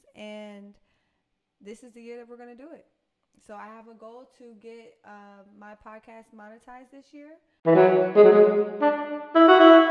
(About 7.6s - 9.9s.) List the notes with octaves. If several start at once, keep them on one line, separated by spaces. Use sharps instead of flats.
E3
F#3
G#3
F#3
G#3
D4
E4
F#4
E4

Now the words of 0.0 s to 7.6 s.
And this is the year that we're going to do it. So I have a goal to get um, my podcast monetized this year.